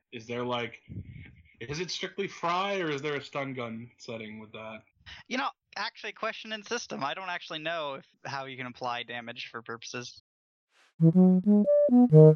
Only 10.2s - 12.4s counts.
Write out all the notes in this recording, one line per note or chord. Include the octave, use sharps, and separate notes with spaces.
E3
F#3
G#3
D5
B3
D#3